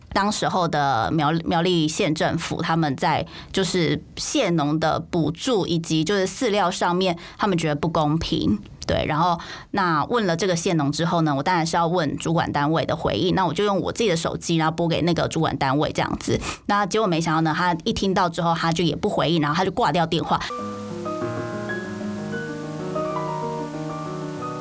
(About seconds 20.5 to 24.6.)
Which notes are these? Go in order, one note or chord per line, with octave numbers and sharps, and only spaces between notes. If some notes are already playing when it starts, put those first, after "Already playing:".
Already playing: B3 D6
G#2
G#2
F3
D#4 D#6
A#2
A#2
G#3
F#3 G#6
G#2
G#2
D#3
A#3 F#6
D4
D#3
F#3
D#4 D#6
D6
D#3
B5
D#3 A#5
A#3
D4
D#3
D#3 D6
F#3
D4
B2 D#6